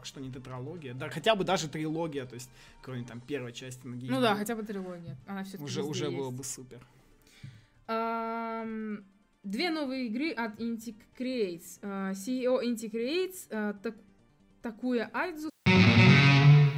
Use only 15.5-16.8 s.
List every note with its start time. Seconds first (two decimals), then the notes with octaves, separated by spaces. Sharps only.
15.67 F#3
15.77 A2
15.87 A#2
15.97 F#3
16.06 C#3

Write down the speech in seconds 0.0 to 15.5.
что не тетралогия. Да, хотя бы даже трилогия, то есть, кроме там первой части на Ну да, хотя бы трилогия. Она все-таки Уже, уже было бы супер. Um, две новые игры от Inti Creates. Uh, CEO Inti Creates uh, так, Такуя Айдзу